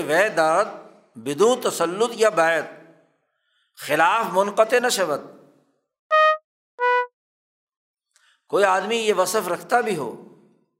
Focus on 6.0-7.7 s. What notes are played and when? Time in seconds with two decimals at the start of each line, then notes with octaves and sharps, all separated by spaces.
6.11 D#5
6.81 B4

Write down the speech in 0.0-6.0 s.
وے داد بدو تسلط یا بیت خلاف منقطع نشبت